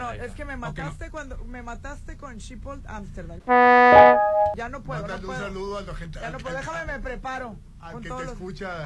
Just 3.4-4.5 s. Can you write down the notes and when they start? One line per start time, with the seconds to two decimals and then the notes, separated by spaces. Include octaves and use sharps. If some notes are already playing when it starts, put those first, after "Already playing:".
3.50 B3
3.92 D#5 G#5